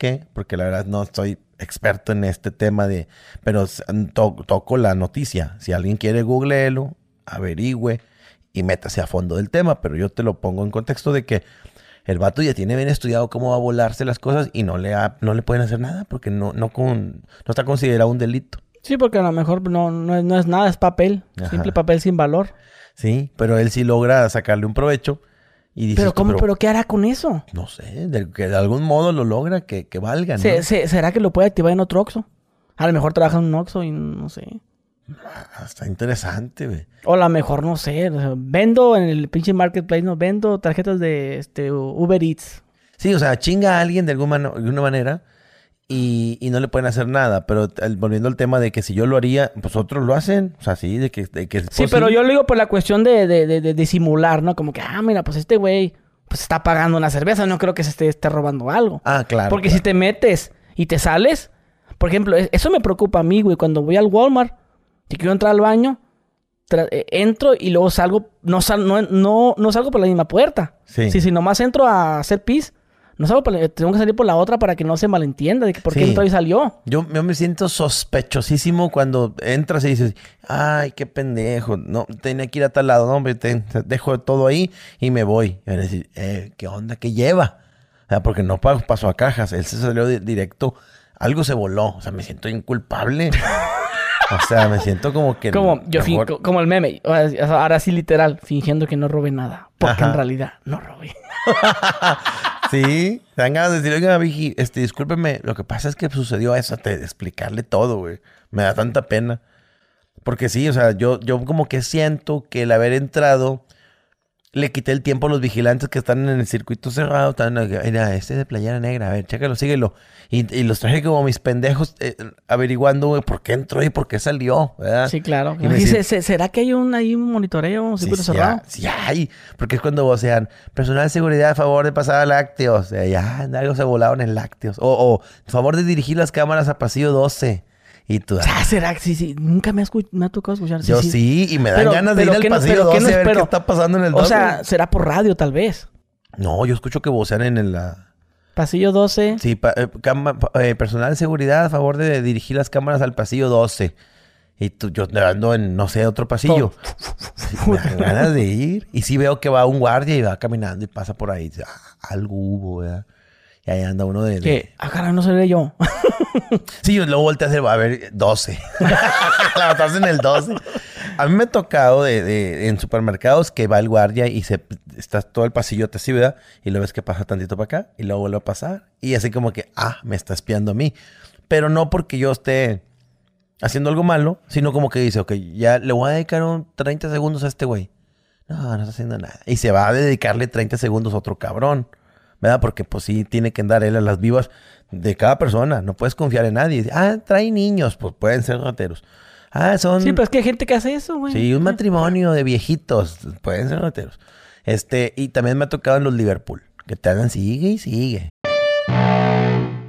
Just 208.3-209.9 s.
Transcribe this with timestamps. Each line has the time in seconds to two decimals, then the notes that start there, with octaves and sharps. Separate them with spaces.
208.45 D5
208.89 B1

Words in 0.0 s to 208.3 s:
qué, porque la verdad no estoy experto en este tema de... Pero to- toco la noticia. Si alguien quiere, googleelo, averigüe y métase a fondo del tema. Pero yo te lo pongo en contexto de que el vato ya tiene bien estudiado cómo va a volarse las cosas y no le, ha- no le pueden hacer nada porque no, no, con, no está considerado un delito. Sí, porque a lo mejor no, no, es, no es nada, es papel. Ajá. Simple papel sin valor. Sí, pero él sí logra sacarle un provecho y dice... Pero ¿cómo? ¿Pero qué hará con eso? No sé, de, que de algún modo lo logra que, que valga, ¿no? Se- se- ¿Será que lo puede activar en otro Oxxo? A lo mejor trabaja en un Oxxo y no sé. Ah, Está interesante, güey. O a lo mejor, no sé. vendo en el pinche marketplace, no vendo tarjetas de este Uber Eats. Sí, o sea, chinga a alguien de alguna, de alguna manera y, y no le pueden hacer nada. Pero el- volviendo al tema de que si yo lo haría, pues otros lo hacen. O sea, sí, de que... De que es Sí, pero yo lo digo por la cuestión de, de, de, de disimular, ¿no? Como que, ah, mira, pues este güey pues está pagando una cerveza, no creo que se esté, esté robando algo. Ah, claro. Porque si te metes y te sales, por ejemplo, e- eso me preocupa a mí, güey, cuando voy al Walmart, si quiero entrar al baño, eh, entro y luego salgo, no, sal, no, no, no salgo por la misma puerta. Sí. Si, si nomás entro a hacer pis, no salgo por la- tengo que salir por la otra para que no se malentienda de que por qué entró y salió. Yo, yo me siento sospechosísimo cuando entras y dices, ay, qué pendejo, no, tenía que ir a tal lado, no, hombre, ten- dejo todo ahí y me voy. Y van a decir, eh, ¿qué onda? ¿Qué lleva? O sea, porque no pa- pasó a cajas, él se salió di- directo, algo se voló, o sea, me siento inculpable. o sea, me siento como que... Como, yo mejor- co- como el meme, ahora sí literal, fingiendo que no robé nada, porque Ajá. en realidad no robé. Sí, te dan ganas de decir, oiga, Vigi, este, discúlpeme, lo que pasa es que sucedió eso, te, explicarle todo, güey. Me da tanta pena. Porque sí, o sea, yo, yo como que siento que el haber entrado le quité el tiempo a los vigilantes que están en el circuito cerrado. Están, mira, este es de playera negra, a ver, chécalo, síguelo. Y, y los traje como mis pendejos eh, averiguando, güey, por qué entró y por qué salió, ¿verdad? Sí, claro. Y me Dice, decía- "Se- ¿Será que hay un, hay un monitoreo, un circuito sí, cerrado? sí hay, porque es cuando vocean, personal de seguridad a favor de pasar a lácteos. Eh, ya, algo se volaron en lácteos. O, o, favor de dirigir las cámaras a pasillo 12. Y tú, Ah, ¿será? Sí, sí. Nunca me me ha tocado escuchar. yo sí, y me dan Pero- ganas de ir al ¿qué no- pasillo pero qué 12 no a ver qué está pasando en el O 12. sea, será por radio tal vez. no, yo escucho que vocean en el... la- Pasillo 12. Sí, pa- eh, cama- eh, personal de seguridad a favor de dirigir las cámaras al pasillo 12. Y tú, yo ando en, no sé, otro pasillo. Sí, me dan ganas de ir. Y sí veo que va un guardia y va caminando y pasa por ahí. "Ah, algo hubo, ¿verdad? Y ahí anda uno de... Que, ah, caray, no seré yo. Sí, yo luego volteé a hacer, a ver, 12. La estás en el 12. A mí me ha tocado de, de- en supermercados que va el guardia y se está todo el pasillo así, ¿verdad? Y lo ves que pasa tantito para acá y luego vuelve a pasar. Y así como que, ah, me está espiando a mí. Pero no porque yo esté haciendo algo malo, sino como que dice, ok, ya le voy a dedicar un 30 segundos a este güey. No, no está haciendo nada. Y se va a dedicarle 30 segundos a otro cabrón. ¿Verdad? Porque pues sí tiene que andar él a las vivas de cada persona. No puedes confiar en nadie. Ah, trae niños. Pues pueden ser rateros. Ah, son... Sí, pero es que hay gente que hace eso, güey. Sí, un matrimonio de viejitos. Pueden ser rateros. Este, y también me ha tocado en los Liverpool. Que te hagan sigue y sigue.